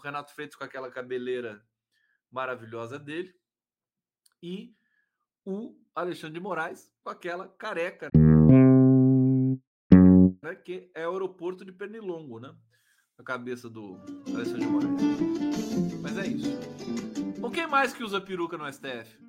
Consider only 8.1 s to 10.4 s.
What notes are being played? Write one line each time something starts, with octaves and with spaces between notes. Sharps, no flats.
D#2
C3
F#2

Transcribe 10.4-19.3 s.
né? Que é o aeroporto de Pernilongo, né? A cabeça do Alexandre de Moraes. Mas é isso. O quem mais que usa peruca no STF?